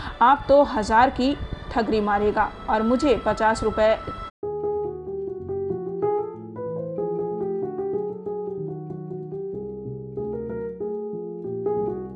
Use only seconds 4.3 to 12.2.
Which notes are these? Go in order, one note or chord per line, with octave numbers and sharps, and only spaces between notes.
D#2 G#4
G#4
D#2
F#4
G3 G4
F#4
F#1
G4
F3 F#4
G4
F3 G#4
A4
A2
B4
E3
C5
F3 G#4
G#4
A3
G4
D3 F#4
G4
F#3 G#4
A4
F#3 G#4
G4
D#3
F#4
F#3 F#4
F#4
F#3
G4
C2 G#4
C3
D2 G#4
A#4
F#3 A#4
A3 G#4
F3
A#2 G4
G#4
C2
F#4